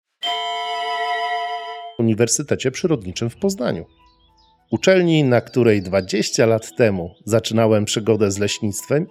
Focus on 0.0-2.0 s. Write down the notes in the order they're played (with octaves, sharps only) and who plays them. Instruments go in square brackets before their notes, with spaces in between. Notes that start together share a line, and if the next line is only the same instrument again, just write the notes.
[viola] A4 B5 [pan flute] F5 [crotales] G7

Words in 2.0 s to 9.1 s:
Uniwersytecie Przyrodniczym w Poznaniu. Uczelni, na której 20 lat temu zaczynałem przygodę z leśnictwem